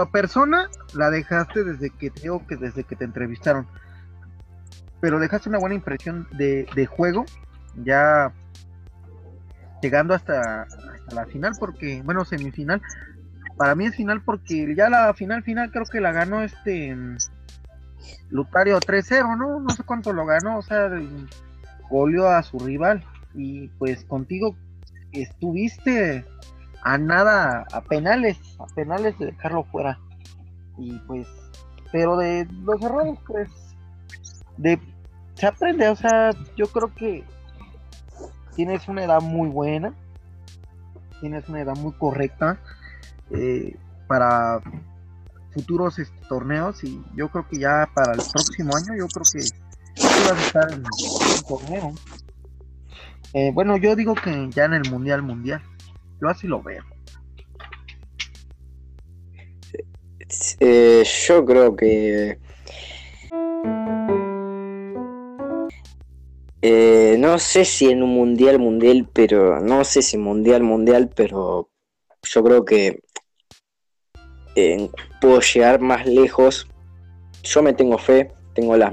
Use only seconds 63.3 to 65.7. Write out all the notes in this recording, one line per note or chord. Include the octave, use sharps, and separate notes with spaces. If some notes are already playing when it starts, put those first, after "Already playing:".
Already playing: E4
A3
A3
G3
B3
C#4
E4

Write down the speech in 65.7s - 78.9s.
eh, no sé si en un mundial mundial, pero no sé si mundial mundial, pero yo creo que puedo llegar más lejos yo me tengo fe, tengo las